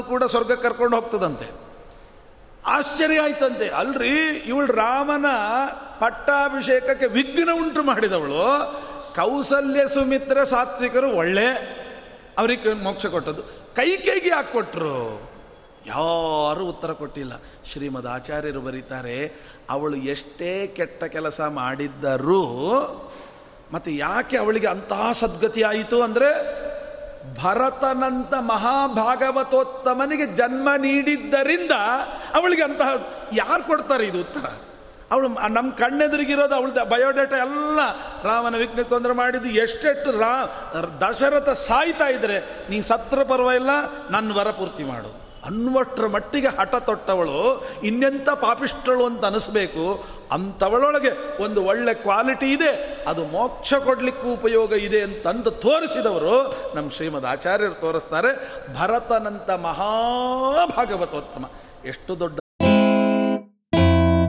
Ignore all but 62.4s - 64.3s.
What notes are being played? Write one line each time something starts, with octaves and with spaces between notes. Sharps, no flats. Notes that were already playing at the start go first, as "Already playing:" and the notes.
G#3 C4 E4
F2 E4